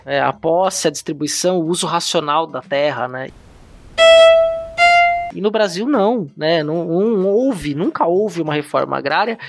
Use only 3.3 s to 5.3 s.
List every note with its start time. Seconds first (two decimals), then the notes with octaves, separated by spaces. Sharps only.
3.98 E5
4.78 F5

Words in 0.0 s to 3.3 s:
Né? A posse, a distribuição, o uso racional da terra, né?